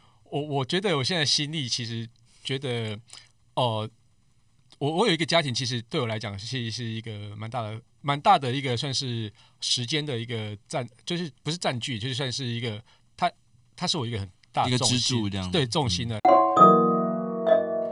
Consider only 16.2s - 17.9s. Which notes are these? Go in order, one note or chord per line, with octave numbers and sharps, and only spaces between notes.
E4 C#5 F#5 C6
E3 F#3 A#3 D5 D#5 D#6
D#5 E5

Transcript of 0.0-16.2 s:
我我觉得我现在心里其实觉得哦。呃我我有一个家庭，其实对我来讲是是一个蛮大的、蛮大的一个算是时间的一个占，就是不是占据，就是算是一个，它它是我一个很大的，一个支柱这样，对重心的。